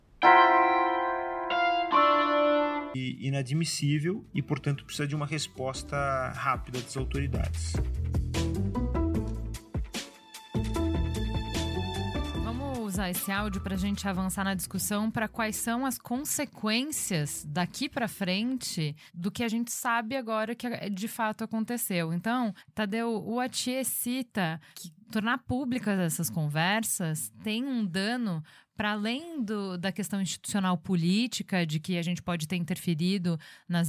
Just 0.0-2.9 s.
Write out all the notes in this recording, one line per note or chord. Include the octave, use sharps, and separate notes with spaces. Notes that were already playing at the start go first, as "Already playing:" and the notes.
E4 F4 C5 F#5 G5 A#5 B6
F5
D4 D5 C6 C#6 E6